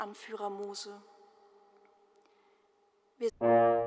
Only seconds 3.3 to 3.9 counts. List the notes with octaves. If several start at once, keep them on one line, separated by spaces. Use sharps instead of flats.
A#2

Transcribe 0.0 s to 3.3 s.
Anführer Mose. Wir